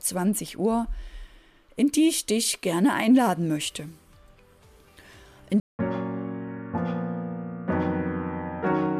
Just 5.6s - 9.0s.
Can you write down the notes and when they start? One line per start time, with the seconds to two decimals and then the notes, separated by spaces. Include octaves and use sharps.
5.79 A#2 F#3 C#4
6.73 A#2 F3 B3
7.68 F2 D#3 F#3 B3
8.63 D#3 F#3 C#4 F#4 A#4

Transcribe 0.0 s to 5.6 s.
20 Uhr, in die ich dich gerne einladen möchte. In